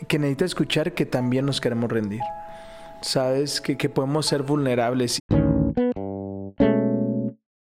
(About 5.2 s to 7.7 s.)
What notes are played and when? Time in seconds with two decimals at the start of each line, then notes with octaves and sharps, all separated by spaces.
5.31 A1 D2 D#3 C#4
5.77 B3
5.96 G2
6.60 B2 G#3 A3 C#4